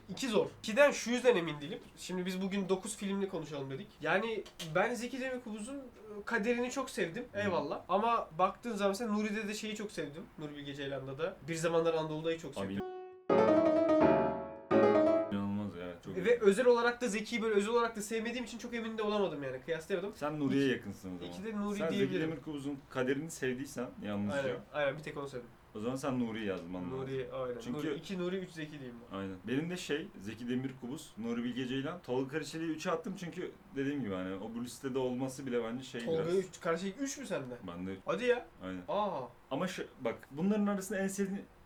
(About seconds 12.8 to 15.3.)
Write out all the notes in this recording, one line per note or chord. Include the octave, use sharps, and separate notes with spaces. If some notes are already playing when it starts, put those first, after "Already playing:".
Already playing: F#4
A2 F#3 C#4 G#4
A4
D#4
E4
D#4
E4
D#4
D#2 C#3 F#3 A3 C#4 E4
A2 G#3 C#4 F#4
G#4
D#4
E4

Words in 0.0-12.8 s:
İki zor. İkiden şu yüzden emin değilim. Şimdi biz bugün 9 filmli konuşalım dedik. Yani ben Zeki Demirkubuz'un e, kaderini çok sevdim. Eyvallah. Ama baktığın zaman sen Nuri'de de şeyi çok sevdim. Nuri Bilge Ceylan'da da. Bir zamanlar Anadolu'dayı çok Abi sevdim.